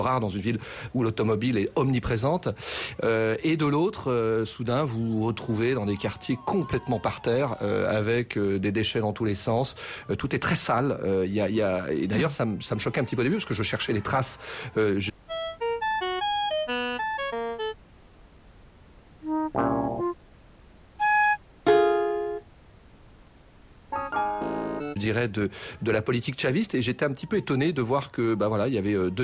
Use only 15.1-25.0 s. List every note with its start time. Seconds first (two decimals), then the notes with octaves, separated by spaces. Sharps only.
15.30 E5
15.61 A#4
15.82 A5
16.01 F#4
16.21 G#5
16.51 D#5
16.68 B3
16.99 A5
17.18 C#5
17.32 A#3
17.59 A4
19.22 D#4
19.55 C2 A#2 C#4
19.97 F4
21.00 G#5
21.66 F4 G#4
23.92 C#4 C#5 A5 D#6
24.12 G#3 D#4 G#5 D6 F6
24.41 A1
24.80 D3 F#5 E6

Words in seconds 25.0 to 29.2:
dirais, de, de la politique chaviste, et j'étais un petit peu étonné de voir que, bah voilà, il y avait deux